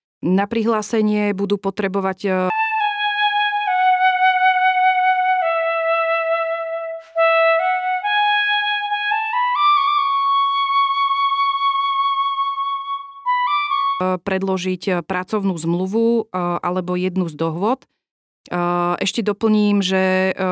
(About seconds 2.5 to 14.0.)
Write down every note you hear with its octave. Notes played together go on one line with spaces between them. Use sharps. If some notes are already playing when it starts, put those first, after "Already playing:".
Already playing: A5
G#5
F#5
E5
E5
F#5
G#5
G#5
A5
B5
D6
C#6
D6
C#6
B5
D6
C#6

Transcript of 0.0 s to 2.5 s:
Na prihlásenie budú potrebovať e,